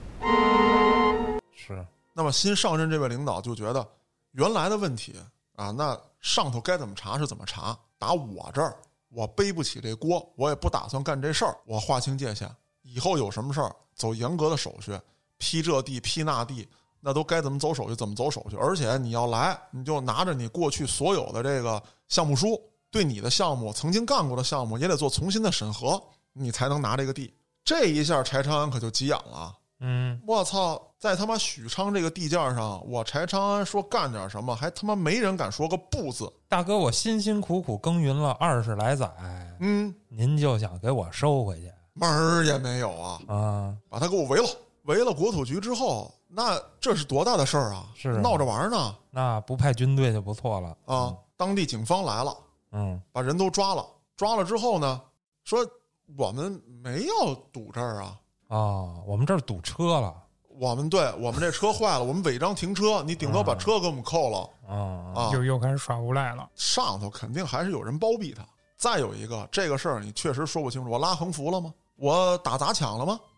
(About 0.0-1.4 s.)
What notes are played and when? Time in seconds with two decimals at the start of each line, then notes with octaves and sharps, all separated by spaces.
0.24 G#3 A#3 B3 A4 A#5 C6